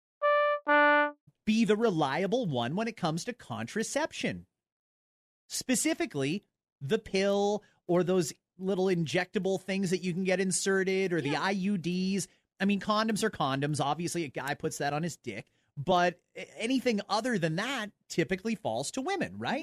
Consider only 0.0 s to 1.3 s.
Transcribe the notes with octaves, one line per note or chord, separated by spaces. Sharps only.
D5
D4